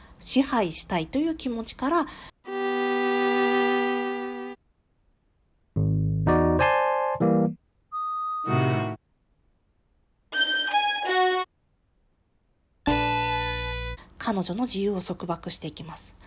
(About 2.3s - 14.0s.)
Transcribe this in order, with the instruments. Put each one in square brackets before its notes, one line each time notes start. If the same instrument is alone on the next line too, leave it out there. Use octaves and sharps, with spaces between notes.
[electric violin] B3 G4
[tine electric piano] G#1
E2 D#4 F#4 D5
C5 D5 G#5 A5 C6
E3 G3 A#3
[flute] D#6
[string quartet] A2 D#3 F#4 [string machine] C3
[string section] G6
G#5
F#4
[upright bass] A#1 [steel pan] D4 [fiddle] B4 [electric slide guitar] A5